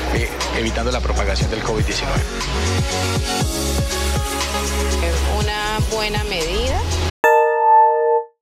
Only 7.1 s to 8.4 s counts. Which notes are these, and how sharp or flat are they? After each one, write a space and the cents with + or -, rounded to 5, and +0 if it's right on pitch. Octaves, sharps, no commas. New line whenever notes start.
A#4 -5 D#5 -25 A5 +0